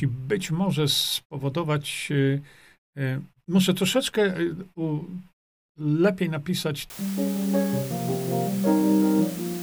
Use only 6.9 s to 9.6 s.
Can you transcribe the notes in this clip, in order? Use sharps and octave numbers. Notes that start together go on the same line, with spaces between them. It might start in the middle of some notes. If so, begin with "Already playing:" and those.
G3
C#4 G#4 C#5
G3
C#4 G#4 C#5
C3
F3 A#3
C3
F3 A#3
G3
C4 D#4 A#4 C#5
G3
C4 D#4 A#4 C#5
F3
A#3 F4